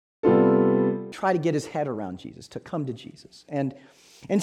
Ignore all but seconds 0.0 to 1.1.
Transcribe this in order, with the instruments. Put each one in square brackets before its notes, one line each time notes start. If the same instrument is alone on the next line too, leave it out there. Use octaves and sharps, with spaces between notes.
[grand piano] C3 G3 B3 F4 A4